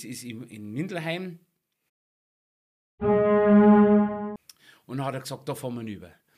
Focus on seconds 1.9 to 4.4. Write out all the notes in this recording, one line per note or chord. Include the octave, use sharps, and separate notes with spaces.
G#3